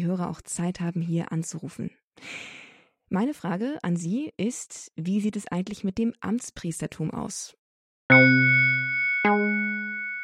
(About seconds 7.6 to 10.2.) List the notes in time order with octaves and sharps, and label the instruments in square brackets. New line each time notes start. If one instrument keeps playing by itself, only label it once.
[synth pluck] C3 [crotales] F#6 C#7
[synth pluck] G#3